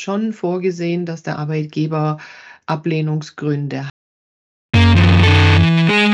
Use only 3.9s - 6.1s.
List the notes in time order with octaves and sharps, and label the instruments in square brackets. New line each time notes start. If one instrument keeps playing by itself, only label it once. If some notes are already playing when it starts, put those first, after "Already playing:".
[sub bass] F#2 [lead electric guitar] A#3
[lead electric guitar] D#2 F3
D#3 A4
E3
G#3 G#4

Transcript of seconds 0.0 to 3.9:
schon vorgesehen, dass der Arbeitgeber Ablehnungsgründe